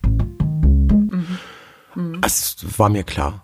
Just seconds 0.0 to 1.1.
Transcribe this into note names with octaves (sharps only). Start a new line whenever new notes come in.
A1
F4
D#3
C#2
G#3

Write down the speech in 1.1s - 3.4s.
Mhm. Mhm. Es war mir klar.